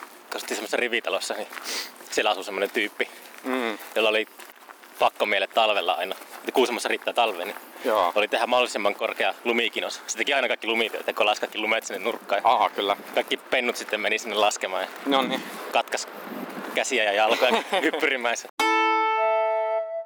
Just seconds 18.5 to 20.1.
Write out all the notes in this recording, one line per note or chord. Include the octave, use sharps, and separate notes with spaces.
E4 A4
E5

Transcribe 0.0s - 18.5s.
kasvattiin semmoisessa rivitalossa, niin siellä asui semmoinen tyyppi, Mm, jolla oli pakko meille talvella aina. Ja Kuusamossa riittää talveen, niin joo. oli tehdä mahdollisimman korkea lumikinos. Se teki aina kaikki lumityöt kolasi kaikki lumet sinne nurkkaan. Aha, kyllä. kaikki pennut sitten meni sinne laskemaan ja No niin. katkas käsiä ja jalkoja hyppyrimäessä.